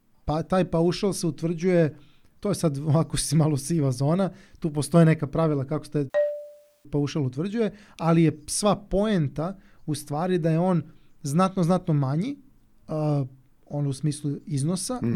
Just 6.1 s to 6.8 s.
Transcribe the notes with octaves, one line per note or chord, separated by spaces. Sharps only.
D5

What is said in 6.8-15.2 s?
paušal utvrđuje, ali je sva poenta u stvari da je on znatno, znatno manji, uh, on u smislu iznosa, mm -hmm.